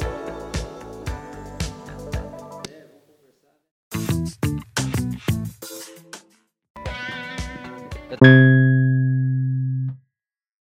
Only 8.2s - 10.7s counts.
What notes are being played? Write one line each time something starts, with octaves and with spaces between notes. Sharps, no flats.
C3 G#6